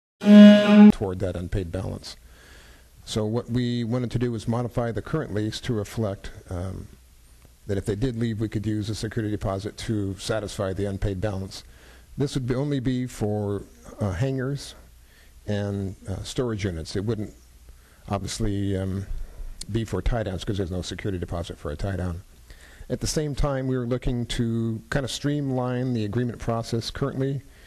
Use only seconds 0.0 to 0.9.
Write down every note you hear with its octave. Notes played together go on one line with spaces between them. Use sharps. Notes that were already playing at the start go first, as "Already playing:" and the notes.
G#3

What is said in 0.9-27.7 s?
toward that unpaid balance. So what we wanted to do was modify the current lease to reflect um, that if they did leave, we could use a security deposit to satisfy the unpaid balance. This would be only be for uh, and uh, storage units. It wouldn't obviously um, be for tie downs because there's no security deposit for a tie down. At the same time, we were looking to kind of streamline the agreement process currently.